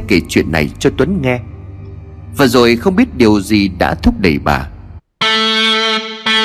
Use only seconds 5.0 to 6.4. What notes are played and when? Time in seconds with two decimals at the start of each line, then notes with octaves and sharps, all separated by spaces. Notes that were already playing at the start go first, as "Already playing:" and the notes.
5.22 A3
6.26 A3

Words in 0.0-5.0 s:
kể chuyện này cho Tuấn nghe. Và rồi không biết điều gì đã thúc đẩy bà.